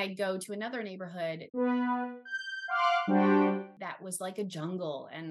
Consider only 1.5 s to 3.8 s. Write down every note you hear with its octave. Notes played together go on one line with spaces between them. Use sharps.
B3 B4
G6
F5 F#5 C6 D6 F6 F#6
G3 D4 F#4 G4 C5 G5